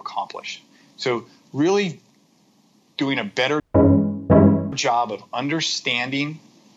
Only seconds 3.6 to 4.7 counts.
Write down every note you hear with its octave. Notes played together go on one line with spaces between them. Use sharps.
G2 E3 G#3 C#4 E4
G2 E3 G#3 C#4 E4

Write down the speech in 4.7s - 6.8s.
job of understanding